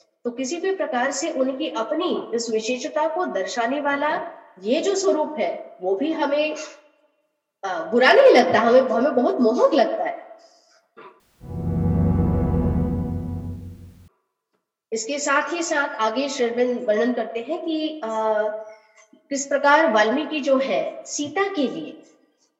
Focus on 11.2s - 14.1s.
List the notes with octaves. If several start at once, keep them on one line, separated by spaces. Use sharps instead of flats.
F1 C#2 F#2 E3 B3